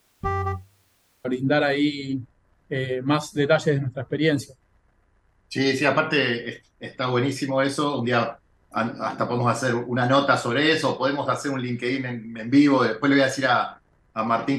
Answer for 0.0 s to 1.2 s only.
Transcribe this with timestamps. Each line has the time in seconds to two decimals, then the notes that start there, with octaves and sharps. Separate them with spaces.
0.23 F#2 G4
0.46 G4